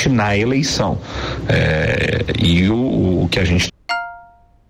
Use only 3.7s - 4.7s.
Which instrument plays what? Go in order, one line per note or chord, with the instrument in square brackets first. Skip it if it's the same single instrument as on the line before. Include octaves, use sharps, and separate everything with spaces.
[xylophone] F5 A#5 F6